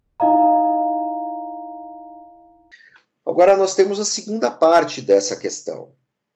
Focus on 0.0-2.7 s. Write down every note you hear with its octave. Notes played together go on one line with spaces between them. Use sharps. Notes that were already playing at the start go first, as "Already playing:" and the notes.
D#4 E4 D#5 F5 A#5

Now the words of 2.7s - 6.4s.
agora nós temos a segunda parte dessa questão.